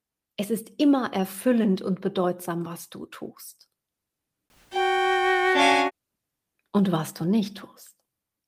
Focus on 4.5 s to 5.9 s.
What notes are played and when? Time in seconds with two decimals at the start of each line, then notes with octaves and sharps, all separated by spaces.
4.73 F#4 G5
5.55 C#4 D4 F5 G#5